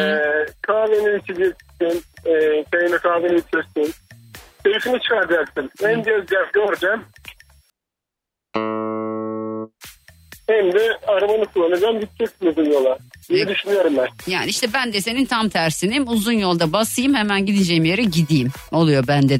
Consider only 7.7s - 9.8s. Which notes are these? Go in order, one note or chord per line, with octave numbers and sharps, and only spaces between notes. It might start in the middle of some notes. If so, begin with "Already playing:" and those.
A2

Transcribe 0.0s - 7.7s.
Ee, kahveni içeceksin, e, çayını kahveni içeceksin. Keyfini çıkaracaksın. Hem gezeceğim, göreceğim.